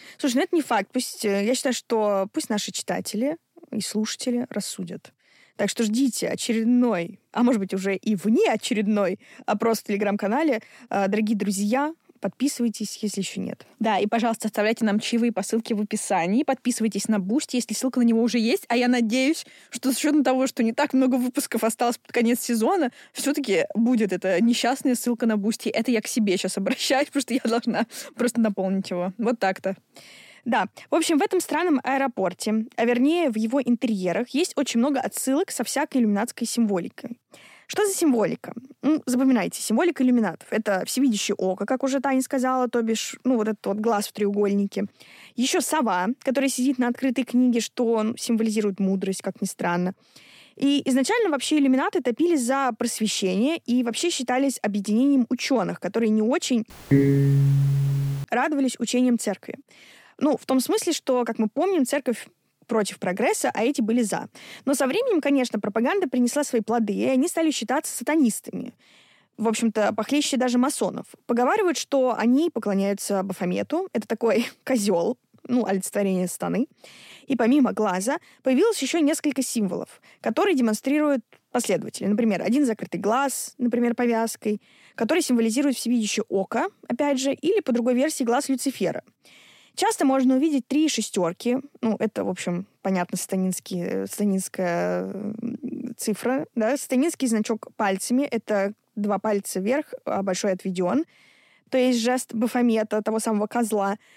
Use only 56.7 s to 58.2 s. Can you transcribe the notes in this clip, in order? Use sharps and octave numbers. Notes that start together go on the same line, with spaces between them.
C#3